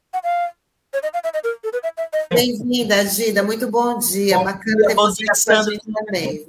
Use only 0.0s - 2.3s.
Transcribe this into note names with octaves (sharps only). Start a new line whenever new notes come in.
F#5
F5
C#5
D#5
F5
E5
D#5
A#4
A4
B4
E5
E5
D#5